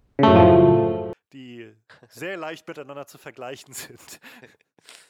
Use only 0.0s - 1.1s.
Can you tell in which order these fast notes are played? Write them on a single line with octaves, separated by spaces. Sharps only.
C#3 A3 F#2 A2 F3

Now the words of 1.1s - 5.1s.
die sehr leicht miteinander zu vergleichen sind.